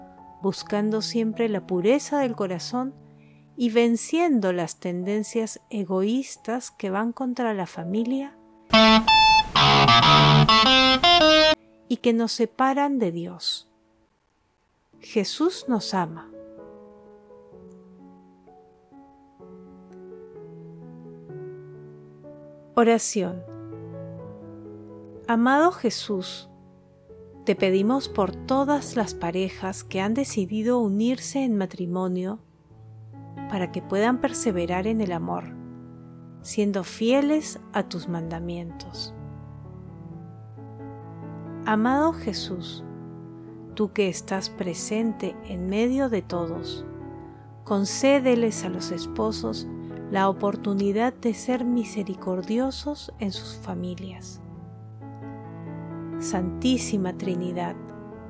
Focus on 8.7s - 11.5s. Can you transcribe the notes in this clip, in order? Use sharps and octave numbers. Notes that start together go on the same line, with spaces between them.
A3
A5
C#2
A#2
D2
A3
C4
F4
D#4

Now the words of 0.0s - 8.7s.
buscando siempre la pureza del corazón y venciendo las tendencias egoístas que van contra la familia